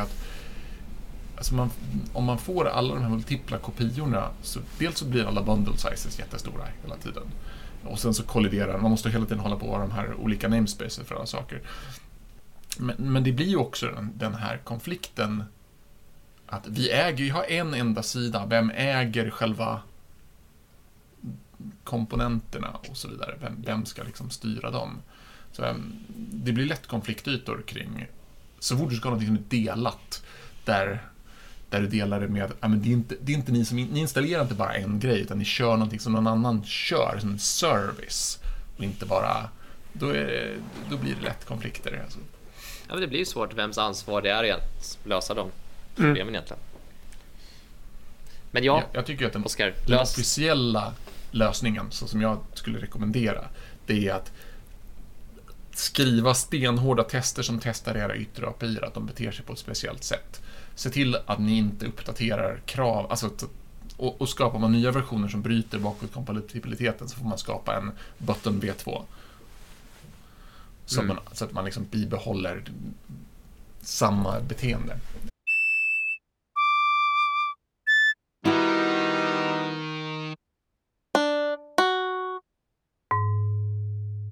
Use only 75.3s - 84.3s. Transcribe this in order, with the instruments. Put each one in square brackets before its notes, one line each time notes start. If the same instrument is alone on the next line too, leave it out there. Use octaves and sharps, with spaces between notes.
[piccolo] E7
D6
A6
[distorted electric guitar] D#3 [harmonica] G3 B3 D#4 [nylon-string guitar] E4 F#4
[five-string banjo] D4
F#4
[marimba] G#2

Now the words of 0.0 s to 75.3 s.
att alltså man, om man får alla de här multipla kopiorna, så dels så blir alla bundle sizes jättestora hela tiden. Och sen så kolliderar, man måste hela tiden hålla på med de här olika namespaces för alla saker. Men, men det blir ju också den, den här konflikten att vi äger, vi har en enda sida, vem äger själva komponenterna och så vidare. Vem, vem ska liksom styra dem? Så, ehm, det blir lätt konfliktytor kring, så fort du ska ha något som är delat, där, där du delar det med, ja, men det, är inte, det är inte ni som, ni installerar inte bara en grej, utan ni kör någonting som någon annan kör, som en service. Och inte bara, då, är det, då blir det lätt konflikter. Alltså. Ja, men det blir ju svårt vems ansvar det är att lösa de Mm. problemen egentligen. Men ja, Jag, jag tycker att den, Oskar, den officiella lösningen, så som jag skulle rekommendera, det är att skriva stenhårda tester som testar era yttre API, att de beter sig på ett speciellt sätt. Se till att ni inte uppdaterar krav, alltså och, och skapar man nya versioner som bryter bakåtkompatibiliteten så får man skapa en button V2. Så, Mm. man, så att man liksom bibehåller samma beteende.